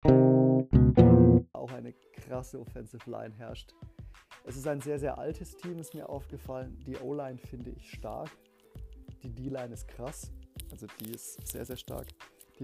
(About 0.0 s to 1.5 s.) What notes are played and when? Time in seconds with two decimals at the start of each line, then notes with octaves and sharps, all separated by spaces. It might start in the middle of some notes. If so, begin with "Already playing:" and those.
0.05 C3 D#3
0.73 C#2 B2
0.97 E2 A#2 F3 B3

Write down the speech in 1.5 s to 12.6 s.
auch eine krasse Offensive Line herrscht. Es ist ein sehr, sehr altes Team, ist mir aufgefallen. Die O-Line finde ich stark. Die D-Line ist krass. Also die ist sehr, sehr stark. Die